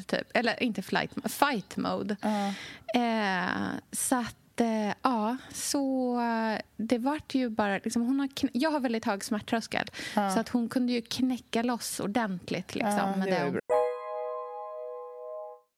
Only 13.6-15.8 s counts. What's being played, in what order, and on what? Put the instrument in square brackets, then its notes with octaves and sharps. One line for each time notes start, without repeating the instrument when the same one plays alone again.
[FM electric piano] B4 D#5 G#5 C6